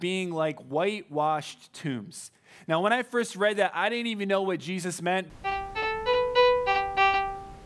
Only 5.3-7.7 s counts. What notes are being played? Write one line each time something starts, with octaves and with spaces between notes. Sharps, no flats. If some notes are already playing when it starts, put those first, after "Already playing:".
G4
A4
B4
B4
G4
G4